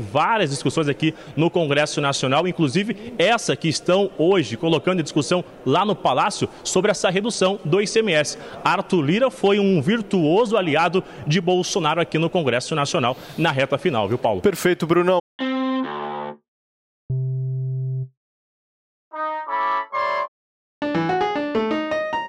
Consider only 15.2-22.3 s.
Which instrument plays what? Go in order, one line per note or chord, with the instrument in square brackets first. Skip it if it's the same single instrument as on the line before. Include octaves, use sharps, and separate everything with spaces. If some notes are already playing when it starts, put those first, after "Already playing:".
[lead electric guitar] C4
D2
[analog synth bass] C3
[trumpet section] D#4
C#4 E4 A4 B5 D6
G3 A3 E4 C#5 D5 C6
[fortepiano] D4
E3
F#4
G#4
D4
A3
D#4
D#5
A#5